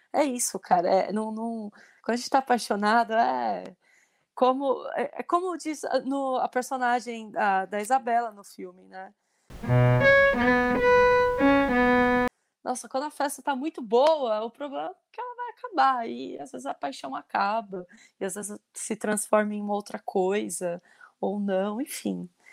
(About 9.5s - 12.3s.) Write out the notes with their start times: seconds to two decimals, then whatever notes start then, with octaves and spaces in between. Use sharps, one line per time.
9.65 B2
10.04 C#5
10.37 B3
10.79 B4
11.39 C#4
11.72 B3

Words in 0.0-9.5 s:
É isso, cara. É, não, não... Quando a gente tá apaixonado, é como, é, é como diz no, a personagem da, da Isabela no filme, né?